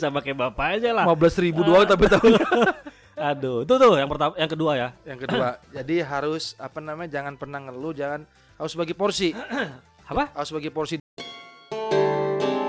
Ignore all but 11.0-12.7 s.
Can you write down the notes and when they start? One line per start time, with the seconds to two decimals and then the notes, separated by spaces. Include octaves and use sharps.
11.18 F5 C#6
11.72 A3
11.91 D3 G3 E4 C5
12.40 G#3 C4 D4 C#5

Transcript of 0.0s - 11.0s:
sama kayak bapak aja lah. Lima belas ribu doang tapi tahu. Aduh, itu tuh yang pertama, yang kedua ya. Yang kedua, jadi harus apa namanya? Jangan pernah ngeluh, jangan harus bagi porsi. Apa? Harus bagi porsi